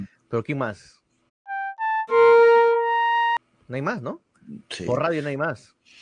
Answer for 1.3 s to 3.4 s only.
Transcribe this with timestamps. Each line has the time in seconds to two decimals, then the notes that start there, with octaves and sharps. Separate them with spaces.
1.48 G5
1.80 A5
2.10 A#4 C6
2.41 A#5
2.73 A#5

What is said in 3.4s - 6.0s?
No hay más, ¿no? Por radio no hay más.